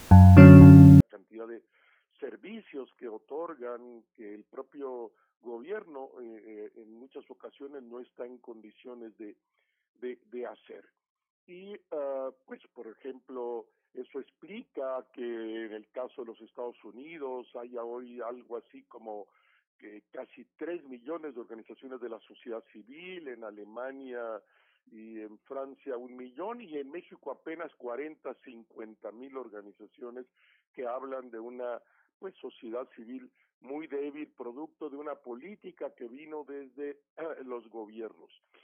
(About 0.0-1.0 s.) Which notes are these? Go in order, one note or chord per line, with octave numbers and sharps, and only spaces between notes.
F#2
D3 F#3 C#4
F#2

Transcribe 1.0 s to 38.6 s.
cantidad de servicios que otorgan que el propio gobierno eh, eh, en muchas ocasiones no está en condiciones de, de, de hacer. Y uh, pues, por ejemplo, eso explica que en el caso de los Estados Unidos haya hoy algo así como que casi tres millones de organizaciones de la sociedad civil, en Alemania y en Francia un millón y en México apenas 40, 50 mil organizaciones que hablan de una pues sociedad civil muy débil, producto de una política que vino desde eh, los gobiernos.